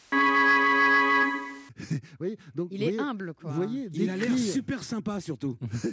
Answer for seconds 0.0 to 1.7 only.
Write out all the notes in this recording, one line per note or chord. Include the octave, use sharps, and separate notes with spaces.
C#4 G#4 B5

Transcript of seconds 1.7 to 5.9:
vous voyez, donc, Il vous est voyez- humble, quoi. Vous voyez, Il a l'air super sympa, surtout.